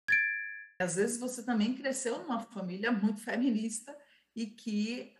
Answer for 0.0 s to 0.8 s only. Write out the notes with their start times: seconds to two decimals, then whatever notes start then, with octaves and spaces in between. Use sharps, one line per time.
0.08 G#6 A6 D7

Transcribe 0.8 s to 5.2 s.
às vezes você também cresceu numa família muito feminista e que